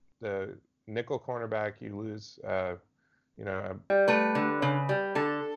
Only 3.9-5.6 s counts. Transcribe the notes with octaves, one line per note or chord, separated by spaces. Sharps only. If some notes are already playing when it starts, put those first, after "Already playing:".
Already playing: G3
A3 B4
D3
C#3
G3
D3 A4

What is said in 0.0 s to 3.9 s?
the nickel cornerback, you lose, uh, you know,